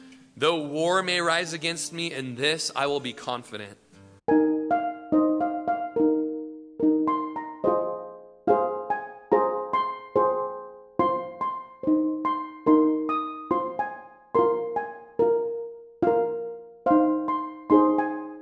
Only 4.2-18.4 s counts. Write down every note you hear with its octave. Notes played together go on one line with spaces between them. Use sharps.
D#4 A#4 G#5
F5
D#4 C5 D#5
F5
F5
D#4 A#4
D#4 A#4
C6
A#5
F4 G#4 C5 D#5
F4 G#4 C5 F5
G#5
F4 G#4 C5 A#5
C6
F4 G#4 C5
F4 C5 C6
C6
D#4 C5
C6
D#4 A#4 C6
D#6
F4 C5 C6
G#5
F4 A#4 C6
G#5
F4 A#4
F4 A#4 F5
D#4 C5 F5
C6
D#4 G#4 C5 C6
G#5